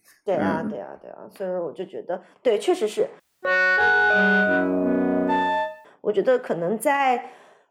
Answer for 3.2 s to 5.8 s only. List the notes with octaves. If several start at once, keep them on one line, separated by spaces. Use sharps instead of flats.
F#4 C#5
G#4 A#4 F#5 G#5
G3 D#5
F#2 E4
B3
A5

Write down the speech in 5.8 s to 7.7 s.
我觉得可能在，